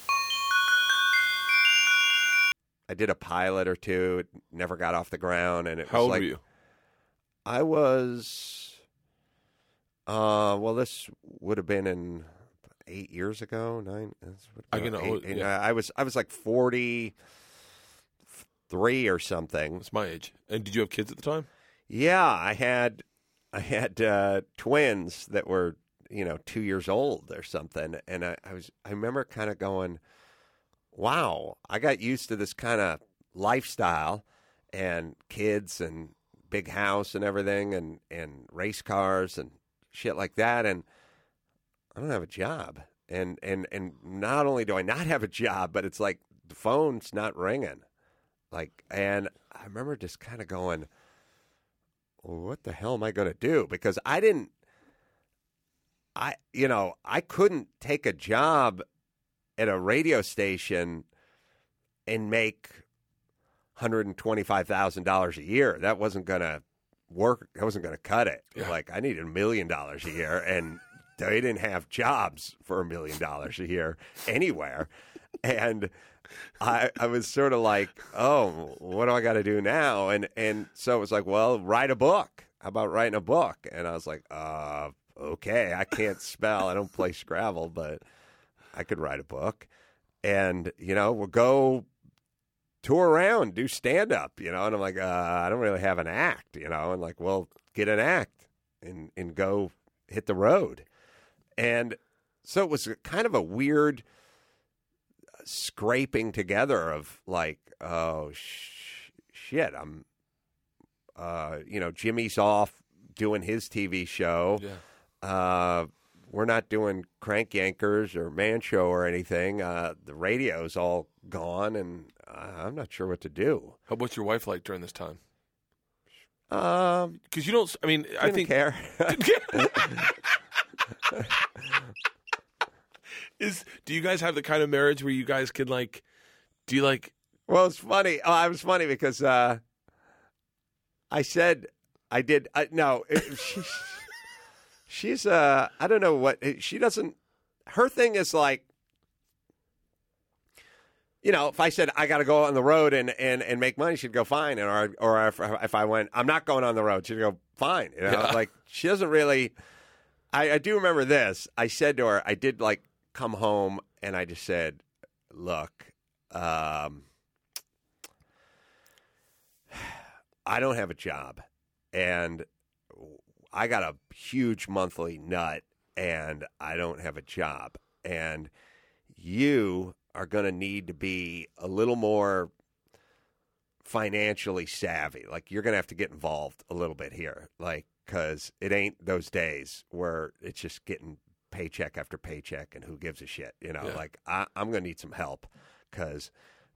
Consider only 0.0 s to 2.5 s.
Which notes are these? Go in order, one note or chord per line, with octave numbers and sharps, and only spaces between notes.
C#6
G7
F#6
F#6
G6
C7
D7
F7
F#6
F7
D7